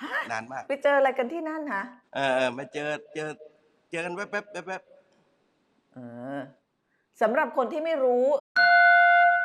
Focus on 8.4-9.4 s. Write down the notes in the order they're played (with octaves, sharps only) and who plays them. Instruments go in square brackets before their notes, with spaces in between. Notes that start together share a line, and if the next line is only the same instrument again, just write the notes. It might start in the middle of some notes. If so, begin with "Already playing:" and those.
[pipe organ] F5 [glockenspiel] F#6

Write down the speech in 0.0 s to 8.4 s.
นานมาก ไปเจออะไรกันที่นั่นคะเออเออมาเจอเจอเจอกันแป๊บแป๊บแป๊บแป๊บเออสำหรับคนที่ไม่รู้